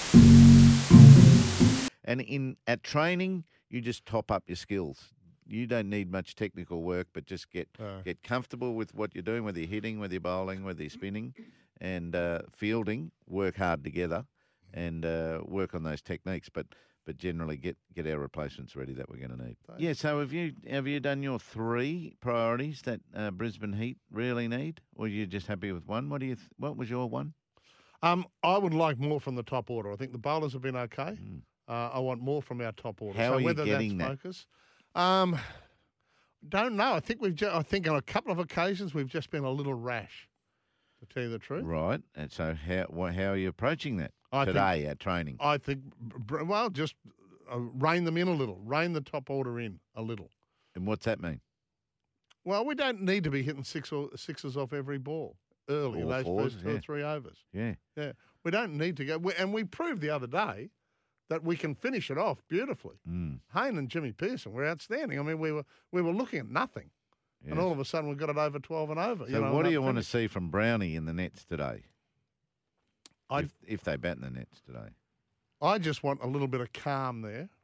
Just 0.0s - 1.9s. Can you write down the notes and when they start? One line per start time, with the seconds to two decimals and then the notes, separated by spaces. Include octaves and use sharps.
0.14 F#1
0.91 A2 C#3
1.16 C3 E3
1.33 F#2
1.60 C4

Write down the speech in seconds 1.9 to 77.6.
And in at training, you just top up your skills. You don't need much technical work, but just get No. get comfortable with what you're doing, whether you're hitting, whether you're bowling, whether you're spinning, and uh, fielding. Work hard together and uh, work on those techniques. But but generally get get our replacements ready that we're going to need. Yeah. So have you have you done your three priorities that uh, Brisbane Heat really need, or are you just happy with one? What do you? Th- what was your one? Um, I would like more from the top order. I think the bowlers have been okay. Uh, I want more from our top order. How so are you whether getting that's that? focus, um, don't know. I think we've. Ju- I think on a couple of occasions we've just been a little rash. To tell you the truth, Right. And so how how are you approaching that I think- today at training? I think. Well, just uh, rein them in a little. Rein the top order in a little. And what's that mean? Well, we don't need to be hitting six or sixes off every ball early in those fours, first two yeah. or three overs. Yeah. Yeah, we don't need to go. we- And we proved the other day that we can finish it off beautifully. Mm. Hain and Jimmy Peirson were outstanding. I mean, we were we were looking at nothing, Yes. and all of a sudden we got it over twelve and over. so you know, what do you want to see from Brownie in the nets today? I if, if they bat in the nets today. I just want a little bit of calm there